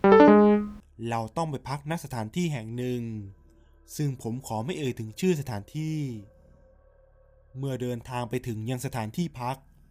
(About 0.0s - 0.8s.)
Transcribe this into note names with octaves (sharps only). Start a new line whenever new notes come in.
G3
A4
D4
G#3